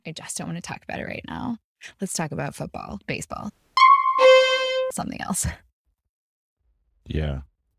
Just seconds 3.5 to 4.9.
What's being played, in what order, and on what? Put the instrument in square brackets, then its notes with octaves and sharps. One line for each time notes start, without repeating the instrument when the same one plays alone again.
[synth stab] C6 C#6
[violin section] C5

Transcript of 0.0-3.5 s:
I just don't want to talk about it right now. Let's talk about football, baseball,